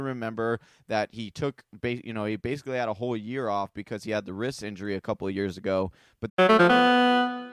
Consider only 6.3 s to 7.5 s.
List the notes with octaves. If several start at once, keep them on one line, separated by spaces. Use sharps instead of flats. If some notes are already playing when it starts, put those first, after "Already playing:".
F#3
A3
F3
B3